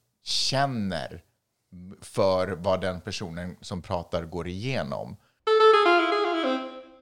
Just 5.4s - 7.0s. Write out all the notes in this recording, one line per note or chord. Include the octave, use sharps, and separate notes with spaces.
A4
A4
G#4
F4
E4
G#4
F4
E4
C4